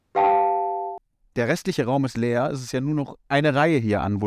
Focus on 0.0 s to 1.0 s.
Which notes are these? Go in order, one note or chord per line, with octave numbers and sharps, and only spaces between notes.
G4 B4 F5 G5 A5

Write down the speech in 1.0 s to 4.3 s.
der restliche Raum ist leer, es ist ja nur noch eine Reihe hier an, wo